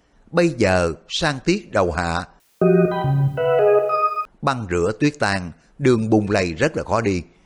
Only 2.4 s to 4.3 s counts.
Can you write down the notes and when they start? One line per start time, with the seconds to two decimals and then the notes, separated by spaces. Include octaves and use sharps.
2.61 F3 F#4 G4 D#5
2.91 G5 B5
3.04 C#3
3.37 B4 E5 F#5
3.59 G#4 D#5
3.89 D#6